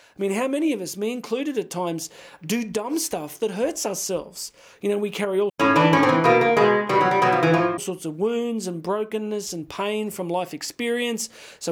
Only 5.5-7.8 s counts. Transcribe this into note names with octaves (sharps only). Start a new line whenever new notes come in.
A2 C#4
E3 D4
A2 C#4
C4
E3
B2 A#3
A#3
B2 G#3
B2 G3
F#3
G3
B2 F#3
F3
E3
A2 F3